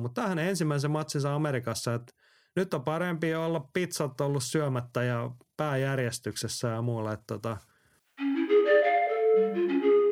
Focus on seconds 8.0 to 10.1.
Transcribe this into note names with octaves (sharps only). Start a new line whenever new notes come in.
C#4
E4
G#4
D5
F5
A4
G3
F4
C#4
G#4